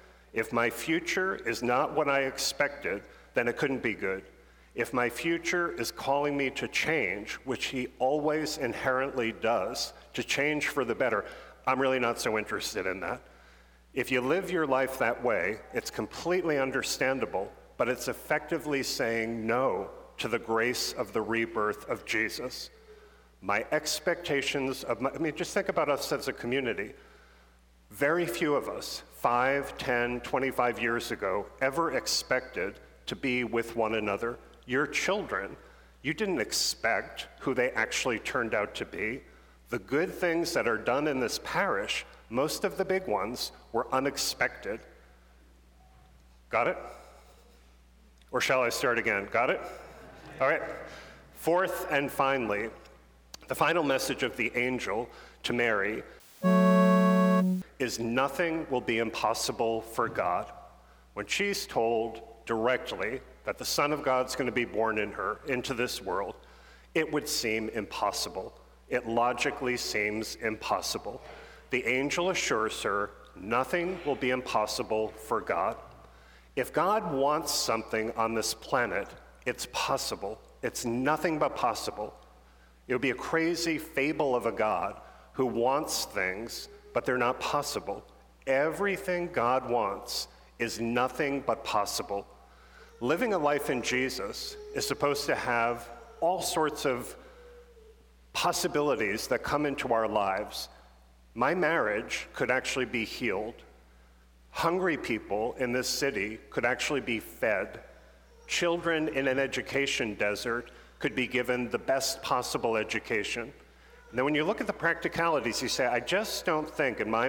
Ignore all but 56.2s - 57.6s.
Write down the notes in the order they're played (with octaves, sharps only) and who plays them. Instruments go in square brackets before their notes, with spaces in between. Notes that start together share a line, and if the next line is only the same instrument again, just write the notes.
[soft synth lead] F#3 [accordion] A3 C#5